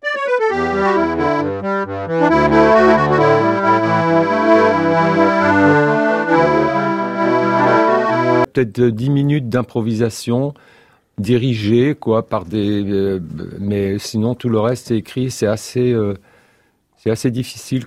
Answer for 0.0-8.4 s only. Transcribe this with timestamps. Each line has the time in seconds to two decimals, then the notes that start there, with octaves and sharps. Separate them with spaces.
0.03 D5
0.15 C#5
0.26 B4
0.39 A4
0.50 E2 G4
0.72 G3
0.84 F#4
0.95 E2 E4
1.17 D3 E4
1.39 G2
1.62 G3
1.84 G2
2.07 E3
2.20 D4
2.28 D2 E4
2.50 A3 E4
2.74 D2 F#4
2.87 E4
2.96 D3 F#4
3.10 F#4
3.18 A2 E4
3.41 G3
3.63 A2 E4
3.85 E3
4.07 G2
4.30 A3
4.51 G2
4.74 E3
4.96 G2
5.18 G3
5.41 G2 D4
5.64 D3
5.86 A3
6.08 E3
6.30 D2 E4
6.53 C#3
6.74 G3
6.97 B2
7.19 B2
7.42 G3
7.58 D4
7.64 A3 E4
7.86 B2 F#4
8.09 B2 E4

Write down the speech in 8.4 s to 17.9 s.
peut-être dix minutes d'improvisation dirigé quoi par des euh, mais sinon tout le reste est écrit c'est assez euh, c'est assez difficile